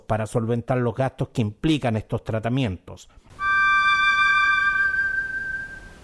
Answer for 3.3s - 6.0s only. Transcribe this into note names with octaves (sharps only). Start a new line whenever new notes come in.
D6 G6